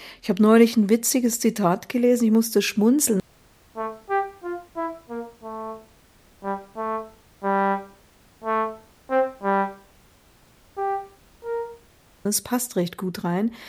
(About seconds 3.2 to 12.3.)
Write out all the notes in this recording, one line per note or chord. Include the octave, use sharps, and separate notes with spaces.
A3
G4
F4
E4
A#3
A3
G3
A3
G3
A3
C4
G3
G4
A#4